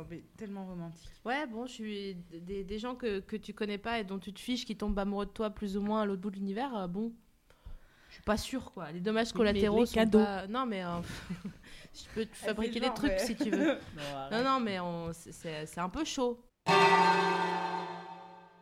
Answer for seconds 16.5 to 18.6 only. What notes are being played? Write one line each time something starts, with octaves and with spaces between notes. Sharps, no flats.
A2 F3 G4